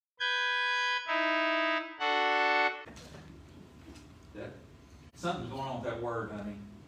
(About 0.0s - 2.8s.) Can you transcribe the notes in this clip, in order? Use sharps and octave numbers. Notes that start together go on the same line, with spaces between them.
B4 G6 G#6
D#4 E4
D4 F#4 A4 F#5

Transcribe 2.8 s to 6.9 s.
That, something's going on with that word, honey.